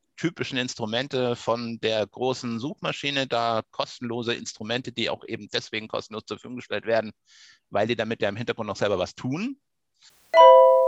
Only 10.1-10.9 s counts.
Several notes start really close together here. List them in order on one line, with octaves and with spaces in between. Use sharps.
E5 B5 C5